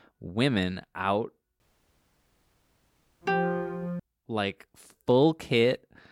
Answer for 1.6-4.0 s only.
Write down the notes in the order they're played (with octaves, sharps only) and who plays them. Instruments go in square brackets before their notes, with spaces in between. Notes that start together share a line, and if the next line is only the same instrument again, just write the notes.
[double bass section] F3 [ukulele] G4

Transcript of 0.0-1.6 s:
women out